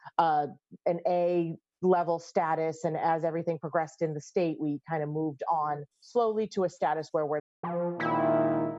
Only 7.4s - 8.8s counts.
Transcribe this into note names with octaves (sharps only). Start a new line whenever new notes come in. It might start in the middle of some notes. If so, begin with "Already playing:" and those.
F3
C#2 A#2 D#3 E4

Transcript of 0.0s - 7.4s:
uh, an A level status. And as everything progressed in the state, we kind of moved on slowly to a status where we're